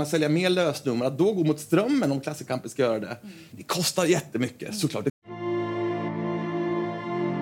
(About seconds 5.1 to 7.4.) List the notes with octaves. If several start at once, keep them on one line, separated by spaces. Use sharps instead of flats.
A2 E3 A3 D4 F4
F4
C3 F3 A3 D4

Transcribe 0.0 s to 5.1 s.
sälja mer lösnummer, att då gå mot strömmen om Klassekampen ska göra det. Det kostar jättemycket såklart, det